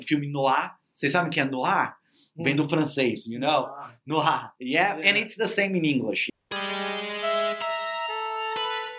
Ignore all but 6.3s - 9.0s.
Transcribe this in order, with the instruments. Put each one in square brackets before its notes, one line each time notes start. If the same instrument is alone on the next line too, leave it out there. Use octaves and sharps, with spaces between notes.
[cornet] G3 [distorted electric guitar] G#4 D#5
[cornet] E5
[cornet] E5 [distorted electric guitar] A#5
[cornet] A4
[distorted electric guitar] B4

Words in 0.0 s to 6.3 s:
filme noir. Vocês sabem o que é noir? Vem do francês, you know? Ah, Noir. Yeah? Yeah. and it's the same in English.